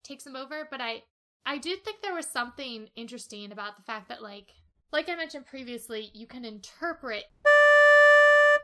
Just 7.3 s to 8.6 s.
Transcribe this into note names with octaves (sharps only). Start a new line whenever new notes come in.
D5